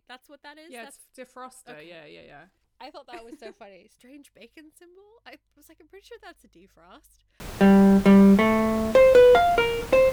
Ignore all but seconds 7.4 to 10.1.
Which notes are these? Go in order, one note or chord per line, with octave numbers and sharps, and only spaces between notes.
G3
G3
A3
C5
B4
F5
A#4
C5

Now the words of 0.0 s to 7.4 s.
That's what that is. Yeah, that's it's defroster. Okay. Yeah, yeah, yeah. I thought that was so funny. Strange bacon symbol. I was like, I'm pretty sure that's a defrost